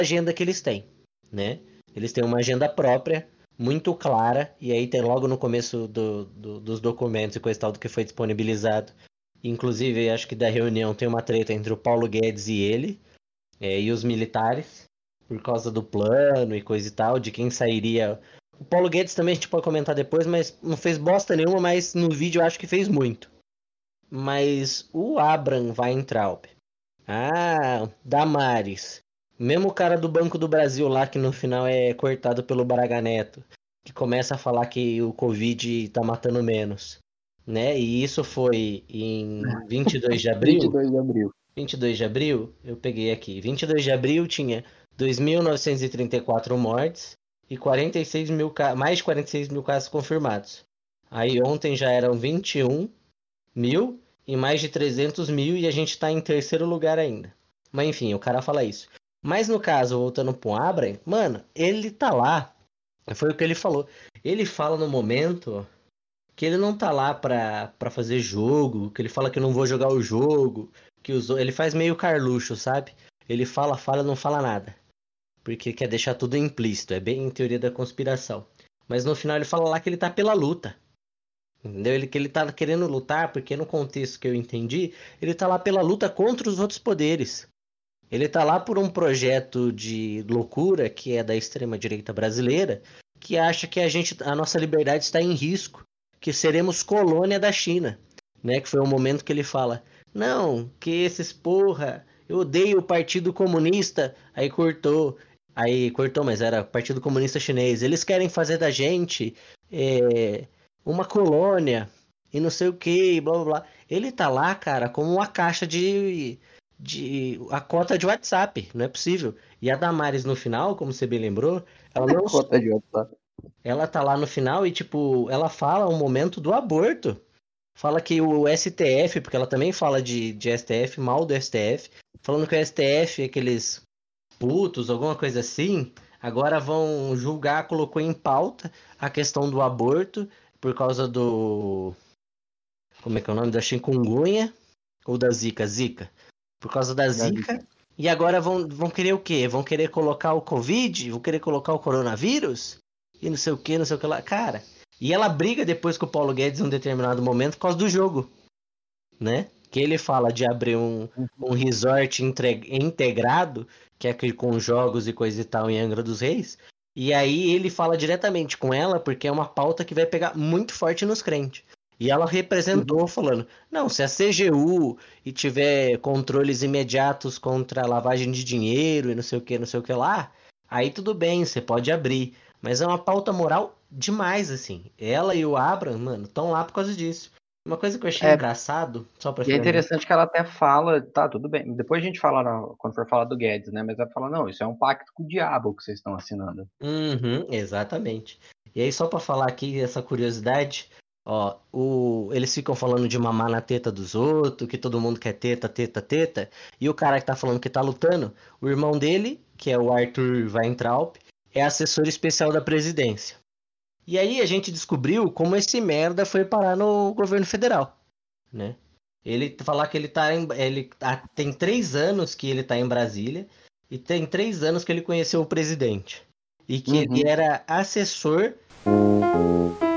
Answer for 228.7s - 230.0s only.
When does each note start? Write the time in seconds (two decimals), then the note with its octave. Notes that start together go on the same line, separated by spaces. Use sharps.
228.86 G#2 F4
229.22 F4
229.33 F2 G#4
229.81 E4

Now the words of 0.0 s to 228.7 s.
a agenda que eles têm, né? Eles têm uma agenda própria, muito clara, e aí tem logo no começo do, do- dos documentos e coisa e tal do que foi disponibilizado. Inclusive, acho que da reunião tem uma treta entre o Paulo Guedes e ele, é, e os militares, por causa do plano e coisa e tal, de quem sairia. O Paulo Guedes também a gente pode comentar depois, mas não fez bosta nenhuma, mas no vídeo eu acho que fez muito. Mas o Abram Weintraub, ah, Damares, mesmo o cara do Banco do Brasil lá que no final é cortado pelo Braga Neto, que começa a falar que o Covid tá matando menos, né? E isso foi em 22 de abril. 22 de abril. 22 de abril, eu peguei aqui. 22 de abril tinha 2.934 mortes e 46 mil mais de 46 mil casos confirmados. Aí ontem já eram 21 mil e mais de 300 mil e a gente está em terceiro lugar ainda. Mas enfim, o cara fala isso. Mas no caso, voltando pro Abra, mano, ele tá lá. Foi o que ele falou. Ele fala no momento que ele não tá lá pra, pra fazer jogo, que ele fala que não vou jogar o jogo, que os, ele faz meio Carluxo, sabe? Ele fala, fala, não fala nada. Porque quer deixar tudo implícito, é bem em teoria da conspiração. Mas no final ele fala lá que ele tá pela luta. Entendeu? Ele, que ele tá querendo lutar, porque no contexto que eu entendi, ele tá lá pela luta contra os outros poderes. Ele tá lá por um projeto de loucura que é da extrema direita brasileira, que acha que a gente, a nossa liberdade está em risco, que seremos colônia da China, né? Que foi o momento que ele fala: "Não, que esses porra, eu odeio o Partido Comunista". Aí cortou, aí cortou, mas era Partido Comunista Chinês. Eles querem fazer da gente é, uma colônia e não sei o que, blá blá blá. Ele tá lá, cara, como uma caixa de de a cota de WhatsApp, não é possível. E a Damares no final, como você bem lembrou, ela não Cota de WhatsApp. ela tá lá no final e tipo, ela fala o momento do aborto. Fala que o STF, porque ela também fala de, de STF, mal do STF, falando que o STF, aqueles putos, alguma coisa assim, agora vão julgar, colocou em pauta a questão do aborto por causa do como é que é o nome da chikungunya ou da zika, zika. Por causa da Zika. E agora vão, vão querer o quê? Vão querer colocar o Covid? Vão querer colocar o coronavírus? E não sei o que, não sei o que lá. Cara, e ela briga depois com o Paulo Guedes em um determinado momento por causa do jogo. Né? Que ele fala de abrir um, um resort entre- integrado, que é aquele com jogos e coisa e tal em Angra dos Reis. E aí ele fala diretamente com ela, porque é uma pauta que vai pegar muito forte nos crentes. E ela representou falando: não, se a CGU e tiver controles imediatos contra a lavagem de dinheiro e não sei o que, não sei o que lá, aí tudo bem, você pode abrir. Mas é uma pauta moral demais, assim. Ela e o Abram, mano, estão lá por causa disso. Uma coisa que eu achei É. engraçado, só pra E é interessante que ela até fala, tá, tudo bem. Depois a gente fala, na- quando for falar do Guedes, né? Mas ela fala, não, isso é um pacto com o diabo que vocês estão assinando. Uhum, exatamente. E aí, só pra falar aqui essa curiosidade, ó, o, eles ficam falando de mamar na teta dos outros, que todo mundo quer teta, teta, teta, e o cara que tá falando que tá lutando, o irmão dele, que é o Arthur Weintraub, é assessor especial da presidência. E aí a gente descobriu como esse merda foi parar no governo federal, né? Ele falar que ele tá em, ele tá- tem três anos que ele tá em Brasília e tem três anos que ele conheceu o presidente e que Uhum. ele era assessor